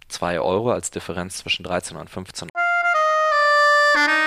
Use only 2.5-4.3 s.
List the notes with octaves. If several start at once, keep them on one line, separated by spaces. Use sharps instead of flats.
F5
F5
D#5
D5
D4
D#4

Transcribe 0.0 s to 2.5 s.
2 Euro als Differenz zwischen 13 und 15